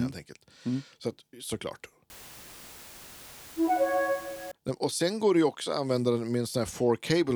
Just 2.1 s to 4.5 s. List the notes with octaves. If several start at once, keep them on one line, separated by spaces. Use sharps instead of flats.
E4
F#5
C#5